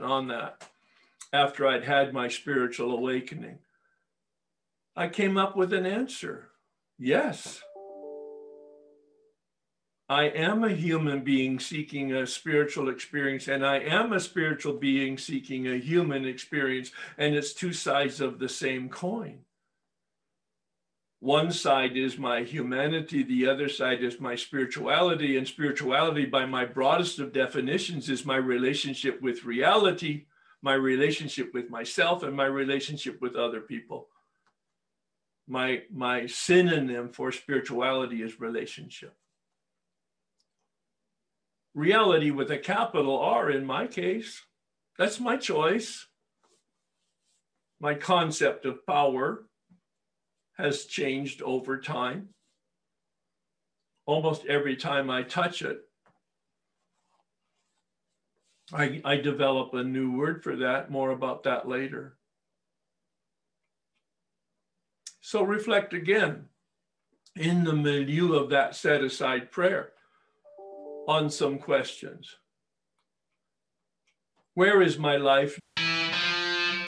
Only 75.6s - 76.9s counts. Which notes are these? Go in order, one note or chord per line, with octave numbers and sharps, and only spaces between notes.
E3 E4
F3